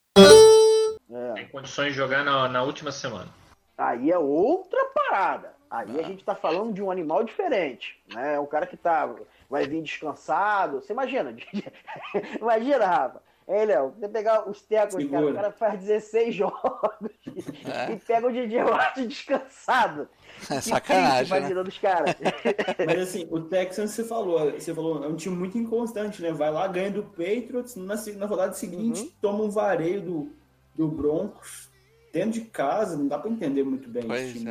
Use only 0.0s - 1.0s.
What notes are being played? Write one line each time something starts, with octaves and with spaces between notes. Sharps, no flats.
G3
D4
A4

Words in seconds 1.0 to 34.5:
É. tem condições de jogar na, na última semana. Aí é outra parada. Aí Ah. a gente tá falando de um animal diferente, né? É um cara que tá vai vir descansado. Você imagina? imagina, Rafa. Ei, Léo, você pegar os tecos, cara, o cara faz 16 jogos É. e pega o DJ Watt descansado. É Que sacanagem, triste né? virando os caras. Mas assim, o Texans, você falou, você falou, é um time muito inconstante, né? Vai lá, ganha do Patriots, na, na rodada seguinte Uhum. toma um vareio do, do Broncos, dentro de casa, não dá pra entender muito bem esse Pois time.